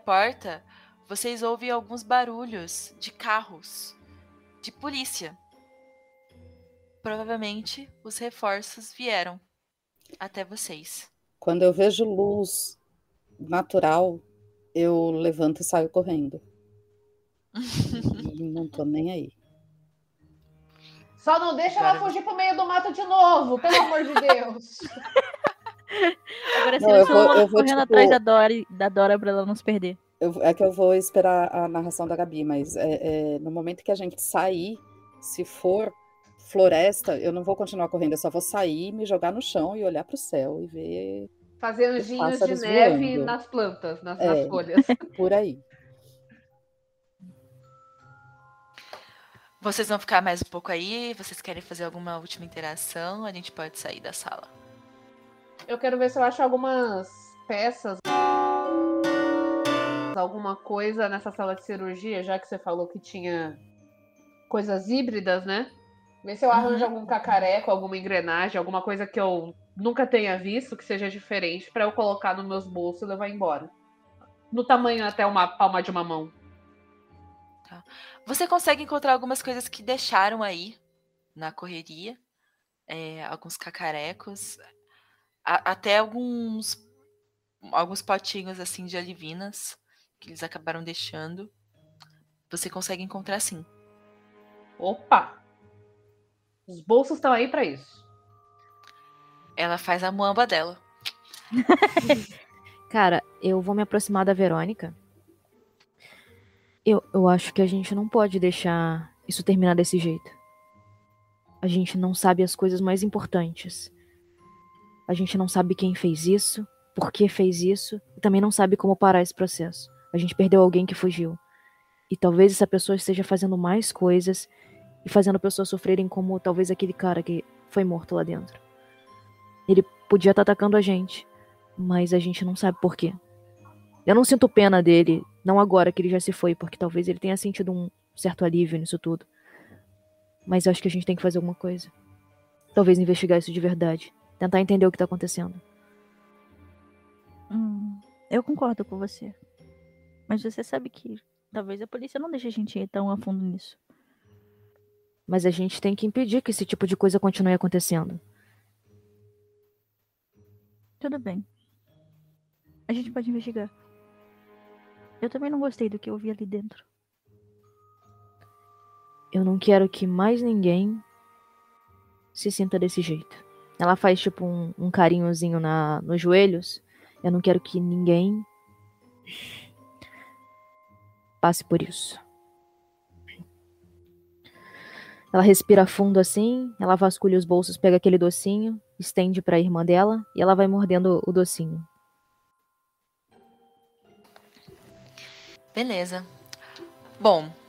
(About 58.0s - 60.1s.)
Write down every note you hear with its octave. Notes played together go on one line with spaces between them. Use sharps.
C4 D4 F#4 G4 F#5 G#5
E4 C#5
D4 F#4 A#4
C3 D4 A5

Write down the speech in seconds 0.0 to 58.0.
porta, vocês ouvem alguns barulhos de carros de polícia. Provavelmente os reforços vieram até vocês. Quando eu vejo luz natural, eu levanto e saio correndo. E não tô nem aí. Só não deixa ela Agora- fugir pro meio do mato de novo, pelo amor de Deus. Agora Não, sim, eu eu vou- eu vou, correndo tipo- atrás da Dora, da Dora pra ela não se perder. Eu- é que eu vou esperar a narração da Gabi, mas é, é, no momento que a gente sair, se for floresta, eu não vou continuar correndo, eu só vou sair, me jogar no chão e olhar pro céu e ver Fazer anjinhos de neve voando. nas plantas, nas, É. nas folhas. por aí. Vocês vão ficar mais um pouco aí? Vocês querem fazer alguma última interação? A gente pode sair da sala. Eu quero ver se eu acho algumas peças,